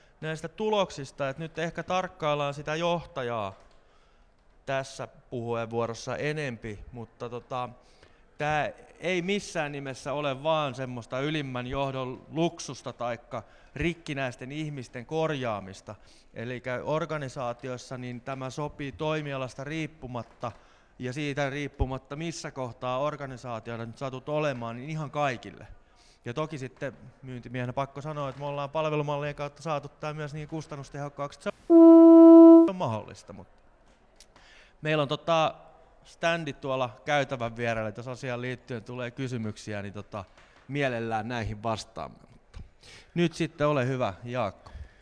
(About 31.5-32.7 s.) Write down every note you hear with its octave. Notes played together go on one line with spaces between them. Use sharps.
E4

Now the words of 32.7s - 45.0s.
on mahdollista. Mutta meillä on tota, standit tuolla käytävän vierellä, jos asiaan liittyen tulee kysymyksiä, niin tota, mielellään näihin vastaamme. Mutta nyt sitten ole hyvä, Jaakko.